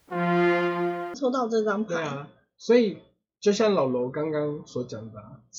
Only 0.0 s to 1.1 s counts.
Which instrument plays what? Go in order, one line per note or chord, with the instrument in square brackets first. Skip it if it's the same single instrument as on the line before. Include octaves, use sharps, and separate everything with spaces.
[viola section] F3 [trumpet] F4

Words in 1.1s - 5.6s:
抽到这张牌，对啊，所以就像老楼刚刚所讲的、啊，